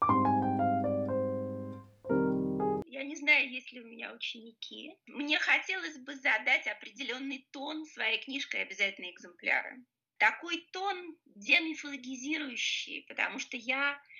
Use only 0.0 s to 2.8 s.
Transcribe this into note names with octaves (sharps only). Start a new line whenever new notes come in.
D6
G#2 G3 C4 C6
G#5
G5
F5
D5
C5
C5
F2 C3 D#3 G3 A#4
G#4